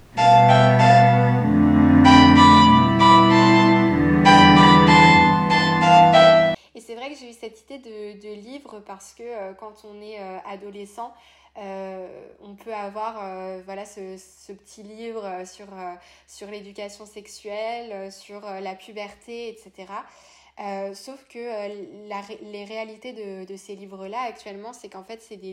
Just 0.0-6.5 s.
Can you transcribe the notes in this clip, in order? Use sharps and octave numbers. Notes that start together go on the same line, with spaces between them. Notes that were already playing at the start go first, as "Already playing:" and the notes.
B2 G3 B3 F5 A5
E5 G5
F5 A5
F2 D3 A3 C4
G5 B5
B5 D6
B2 G3 B3 E4
B5 D6
A5 C6
E2 D3 G3 B3
G5 B5
B5 D6
A5 C6
G2 E3 B3
A5 C6
F5 A5
E5 G5